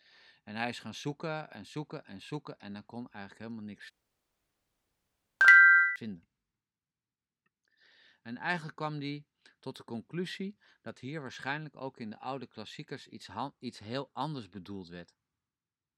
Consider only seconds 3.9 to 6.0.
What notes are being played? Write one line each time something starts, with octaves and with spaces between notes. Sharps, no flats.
F6 G6 B6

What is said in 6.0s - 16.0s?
vinden. En eigenlijk kwam hij tot de conclusie dat hier waarschijnlijk ook in de oude klassiekers iets, iets heel anders bedoeld werd.